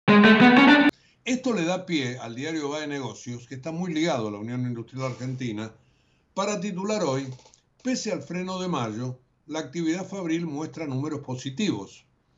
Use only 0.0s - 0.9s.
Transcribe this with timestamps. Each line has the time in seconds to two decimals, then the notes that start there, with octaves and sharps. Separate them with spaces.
0.09 G#3
0.25 A3
0.41 B3
0.58 C#4
0.69 D4